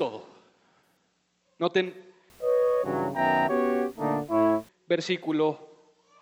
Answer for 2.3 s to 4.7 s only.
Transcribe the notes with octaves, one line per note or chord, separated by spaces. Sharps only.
B4 C#5 D#5
G2 C#3 E3 F#3
F#2 D#3 B3 E5 G5 A#5
B3 C#4 F#4 G4 C#5
A#2 D3 A3 A#3 D4 D#4
A2 E4 C#5